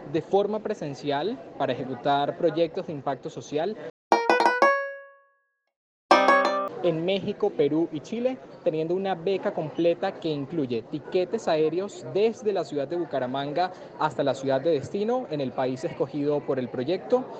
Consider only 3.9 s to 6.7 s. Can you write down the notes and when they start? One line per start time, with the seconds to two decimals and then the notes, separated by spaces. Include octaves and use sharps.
4.12 A#4
4.30 B4
4.40 A#4
4.46 B4
4.62 C#5
6.11 G3 C4 D#4 D5
6.28 C#5
6.45 D5